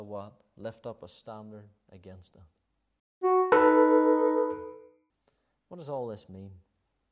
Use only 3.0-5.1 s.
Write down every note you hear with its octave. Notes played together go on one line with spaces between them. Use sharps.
F#4
D#4 A4 B4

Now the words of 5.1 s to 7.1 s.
What does all this mean?